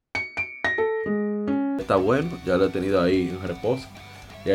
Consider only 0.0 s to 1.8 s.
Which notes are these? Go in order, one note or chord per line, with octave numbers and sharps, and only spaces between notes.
C#7
D7
A#6
A4
G#3
C#4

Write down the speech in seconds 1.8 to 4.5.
está bueno, ya lo he tenido ahí en reposo. Ya